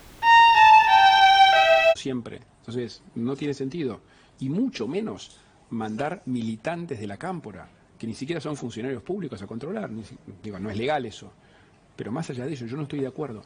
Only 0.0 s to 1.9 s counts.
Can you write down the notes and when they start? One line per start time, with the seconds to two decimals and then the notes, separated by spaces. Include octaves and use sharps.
0.24 A#5
0.57 A5
0.89 G5
1.55 E5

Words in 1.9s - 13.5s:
siempre. Entonces, no tiene sentido. Y mucho menos mandar militantes de la cámpora que ni siquiera son funcionarios públicos a controlar. digo, no es legal eso. Pero más allá de eso, yo no estoy de acuerdo.